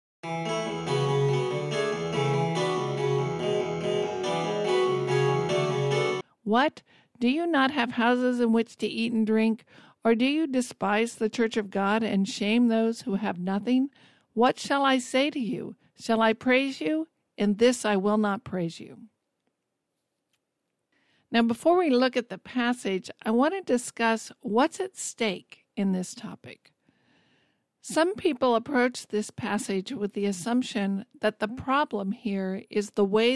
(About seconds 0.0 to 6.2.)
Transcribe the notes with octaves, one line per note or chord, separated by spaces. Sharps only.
E3
A3 E4
E2
C#3 F#3 B3 F#4
C#3
F#3 B3
D3
A3 D4 G#4
E2
C#3 E3 A3
E3
B3 D4 F#4 B4
C#2
C#3 F#3
E2
B2 G#3
E2
B2 G#3
F#2
E3 B3 D4
G#2
F#3 B3 F#4 B4
C#2
C#3 F#3 C#4 G#4
E2
D3 F#3 A3 D4
C#3
F#3 B3 D4 A4